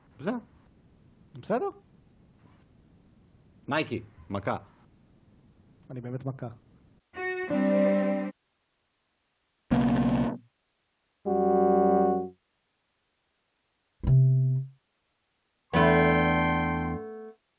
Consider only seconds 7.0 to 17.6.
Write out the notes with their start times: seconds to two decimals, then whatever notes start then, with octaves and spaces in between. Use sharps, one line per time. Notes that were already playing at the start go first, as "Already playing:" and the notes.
7.16 F#4
7.50 G3 C4 D4
9.71 B1 C#3 A#3 B3
11.26 F#2 G3 F#4
14.03 C3 B3
15.73 E2 A3 B3 D4 A4 G5 C6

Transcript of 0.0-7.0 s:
זהו. בסדר, מייקי, מכה. אני באמת מכה.